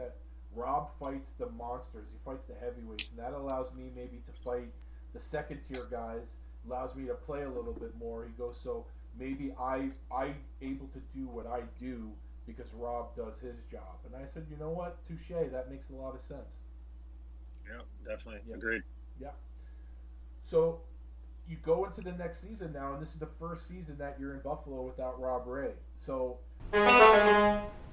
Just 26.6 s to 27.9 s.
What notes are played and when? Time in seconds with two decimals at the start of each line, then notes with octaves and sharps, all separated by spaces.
26.73 G#3
26.86 B3
26.99 A3
27.12 G#3
27.26 G#3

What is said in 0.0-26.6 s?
that Rob fights the monsters, he fights the heavyweights, and that allows me maybe to fight the second tier guys allows me to play a little bit more. He goes, so maybe I I able to do what I do because Rob does his job. And I said, you know what, touche. That makes a lot of sense. Yeah, definitely. Yeah. Agreed. Yeah. So you go into the next season now, and this is the first season that you're in Buffalo without Rob Ray. So